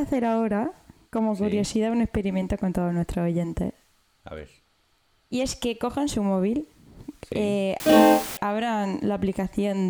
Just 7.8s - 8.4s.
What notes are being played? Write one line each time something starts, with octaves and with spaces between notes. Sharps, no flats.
A3 C4 D#4 C5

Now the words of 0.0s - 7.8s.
hacer ahora, como Sí. curiosidad, un experimento con todos nuestros oyentes. A ver. Y es que cojan su móvil, Sí. eh,